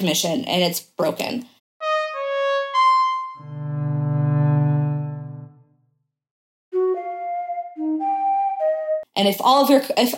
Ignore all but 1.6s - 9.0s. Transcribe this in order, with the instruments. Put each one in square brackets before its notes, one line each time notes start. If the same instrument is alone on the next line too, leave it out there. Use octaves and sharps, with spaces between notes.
[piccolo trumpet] D#5
C#5
C6
[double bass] B2 D3
[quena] F#4
F5
D#4
G5
D#5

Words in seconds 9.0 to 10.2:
And if all of your if